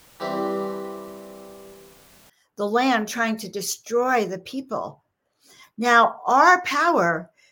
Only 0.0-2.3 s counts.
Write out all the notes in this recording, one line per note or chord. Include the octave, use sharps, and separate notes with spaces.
E3 G3 C4 E4